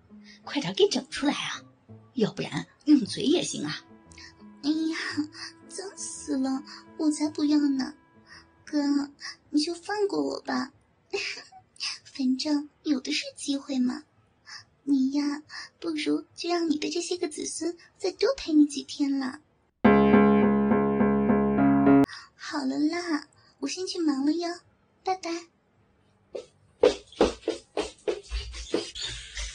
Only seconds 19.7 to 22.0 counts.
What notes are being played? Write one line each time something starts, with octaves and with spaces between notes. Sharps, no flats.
C#2
C#2
C#2
C#2
C#2
C#2
C#3
C#3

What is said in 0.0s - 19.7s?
快点给整出来啊！要不然用嘴也行啊！哎呀，脏死了，我才不要呢！哥，你就放过我吧，反正有的是机会嘛。你呀，不如就让你的这些个子孙再多陪你几天了。